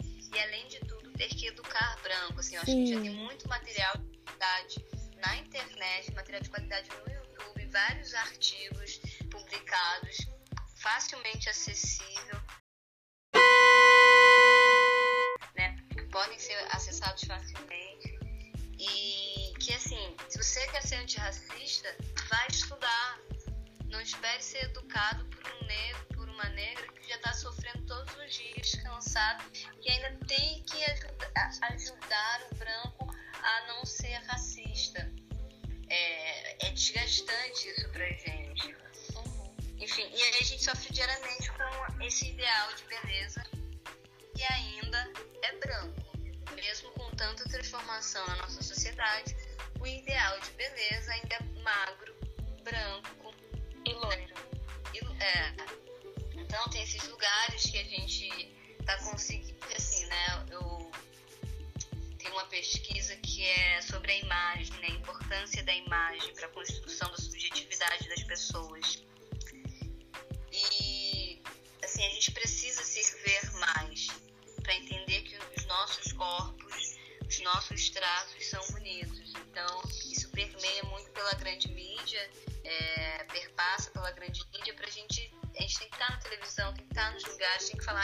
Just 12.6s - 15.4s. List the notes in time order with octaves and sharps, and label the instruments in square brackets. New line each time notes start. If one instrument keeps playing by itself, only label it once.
[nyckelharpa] B4 C6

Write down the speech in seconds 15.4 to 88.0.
né? Podem ser acessados facilmente. E que, assim, se você quer ser antirracista, vai estudar. Não espere ser educado por um negro, por uma negra que já está sofrendo todos os dias, cansado, e ainda tem que ajudar, ajudar o branco a não ser racista. É, é desgastante isso pra gente. Uhum. Enfim, e aí a gente sofre diariamente com esse ideal de beleza que ainda é branco. Mesmo com tanta transformação na nossa sociedade, o ideal de beleza ainda é magro, branco e loiro. E, é. Então tem esses lugares que a gente tá conseguindo, assim, né? Eu tenho uma pesquisa que é sobre a imagem, né? A importância da imagem para a construção da subjetividade das pessoas. E assim, a gente precisa se ver mais para entender nossos corpos, os nossos traços são bonitos. Então, isso permeia muito pela grande mídia, é, perpassa pela grande mídia para a gente. A gente tem que estar na televisão, tem que estar nos lugares, tem que falar,